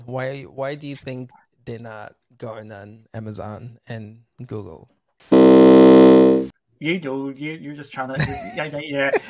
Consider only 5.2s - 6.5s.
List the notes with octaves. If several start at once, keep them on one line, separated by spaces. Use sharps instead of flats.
C2